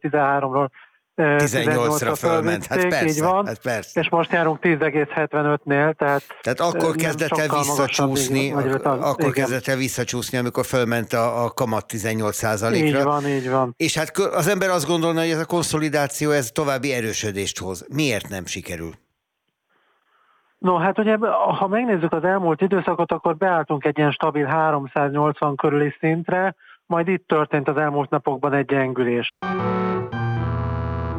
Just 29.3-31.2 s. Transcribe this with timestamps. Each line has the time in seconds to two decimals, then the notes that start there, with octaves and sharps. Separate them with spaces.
29.42 F#3 G5 D6
29.59 A2 F#3 B4
30.12 A#2 G5
30.36 E2